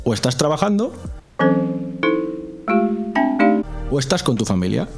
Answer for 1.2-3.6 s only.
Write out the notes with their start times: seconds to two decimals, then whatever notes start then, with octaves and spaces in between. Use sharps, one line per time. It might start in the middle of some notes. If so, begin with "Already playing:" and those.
1.39 E3 F#3 C4 C#4 A4 C5
2.03 D#4 E4 A4 C5
2.68 G#3 A3 F4 G4
3.15 C4 D4 E5 G5 A5
3.39 A3 D4 D#4 G4 D5 F5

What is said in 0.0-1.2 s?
O estás trabajando